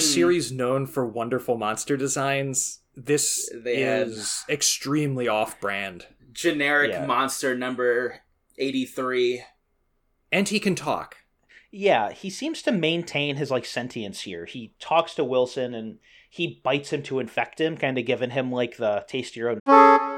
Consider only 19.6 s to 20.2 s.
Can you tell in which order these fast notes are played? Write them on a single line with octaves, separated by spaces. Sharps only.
C#4 A4 G#4